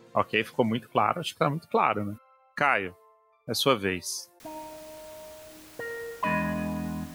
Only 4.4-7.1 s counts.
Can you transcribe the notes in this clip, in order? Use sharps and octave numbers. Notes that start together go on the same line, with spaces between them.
D#4
A#4
E2 G#3 D4 D#5 B5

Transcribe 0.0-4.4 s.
Ok, ficou muito claro. Acho que tá muito claro, né? Caio, é sua vez.